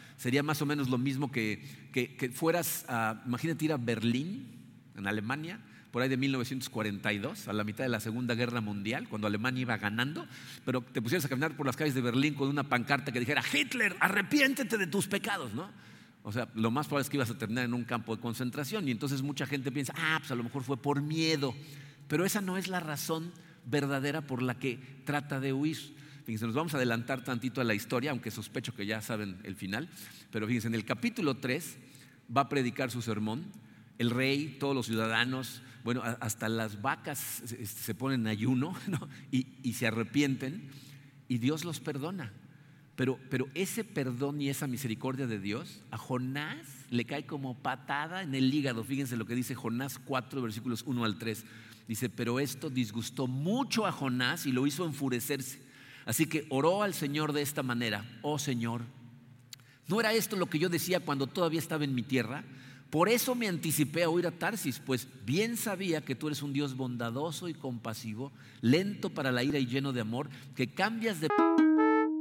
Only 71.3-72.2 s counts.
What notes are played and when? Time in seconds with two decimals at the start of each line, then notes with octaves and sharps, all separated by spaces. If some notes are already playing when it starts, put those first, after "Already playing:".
Already playing: G#4
71.38 E4
71.58 D#4
71.78 A4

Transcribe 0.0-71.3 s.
sería más o menos lo mismo que, que, fueras, a, imagínate ir a Berlín, en Alemania, por ahí de 1942, a la mitad de la Segunda Guerra Mundial, cuando Alemania iba ganando, pero te pusieras a caminar por las calles de Berlín con una pancarta que dijera, Hitler, arrepiéntete de tus pecados, ¿no? O sea, lo más probable es que ibas a terminar en un campo de concentración y entonces mucha gente piensa, ah, pues a lo mejor fue por miedo, pero esa no es la razón verdadera por la que trata de huir. Fíjense, nos vamos a adelantar tantito a la historia, aunque sospecho que ya saben el final. Pero fíjense, en el capítulo 3 va a predicar su sermón. El rey, todos los ciudadanos, bueno, hasta las vacas se ponen ayuno y, se arrepienten y Dios los perdona. Pero, pero, ese perdón y esa misericordia de Dios a Jonás le cae como patada en el hígado. Fíjense lo que dice Jonás 4, versículos 1 al 3. Dice, pero esto disgustó mucho a Jonás y lo hizo enfurecerse. Así que oró al Señor de esta manera, oh Señor, ¿no era esto lo que yo decía cuando todavía estaba en mi tierra? Por eso me anticipé a oír a Tarsis, pues bien sabía que tú eres un Dios bondadoso y compasivo, lento para la ira y lleno de amor, que cambias de